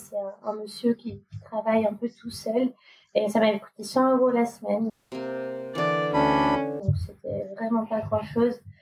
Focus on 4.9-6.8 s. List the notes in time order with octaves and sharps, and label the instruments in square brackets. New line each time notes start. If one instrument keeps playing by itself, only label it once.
[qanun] C3 A#3
[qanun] D3 E3 [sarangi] D5
[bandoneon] D2 D4 B5 [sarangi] C#4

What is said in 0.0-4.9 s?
C'est un, un monsieur qui travaille un peu tout seul. Et ça m'avait coûté 100 euros la semaine.